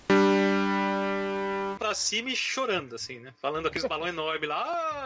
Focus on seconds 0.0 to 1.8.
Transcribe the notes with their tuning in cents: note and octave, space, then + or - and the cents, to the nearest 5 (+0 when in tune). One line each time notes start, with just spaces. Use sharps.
G3 +0 D4 +5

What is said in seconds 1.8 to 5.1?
pra cima e chorando, assim, né? Falando aqueles balões enormes lá.